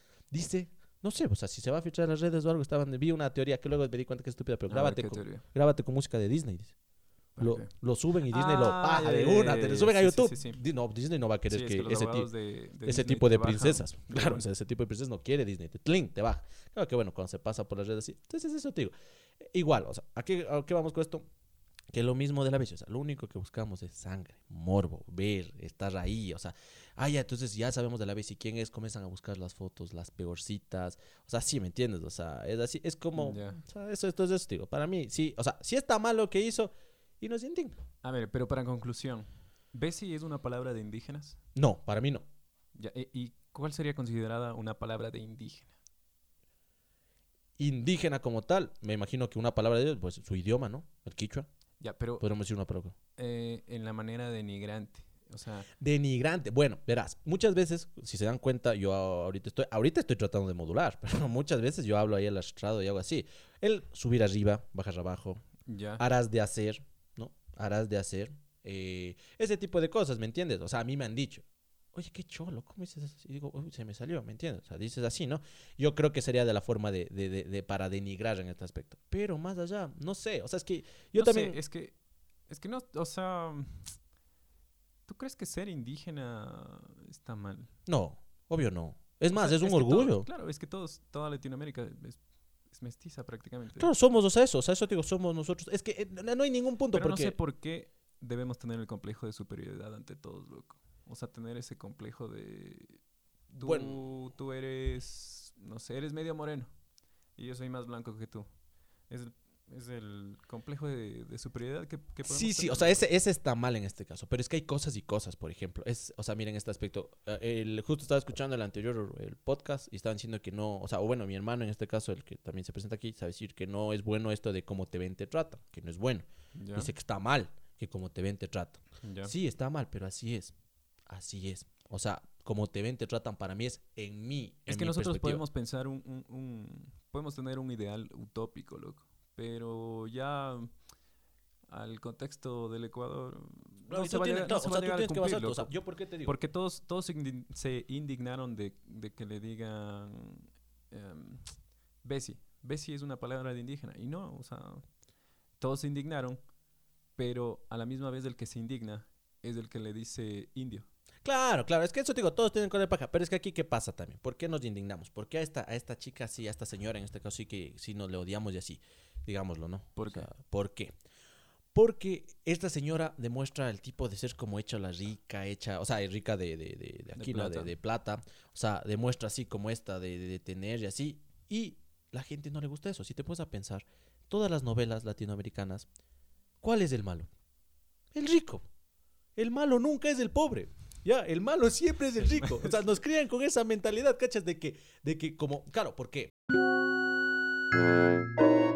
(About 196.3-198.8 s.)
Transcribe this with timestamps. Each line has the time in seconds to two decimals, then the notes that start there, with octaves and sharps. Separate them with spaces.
196.49 C4 F#4 F#6
197.72 F2 A#2 E6 G#6 C7
198.38 C4 D#4 E4 A#4 C#5 D#5 A#5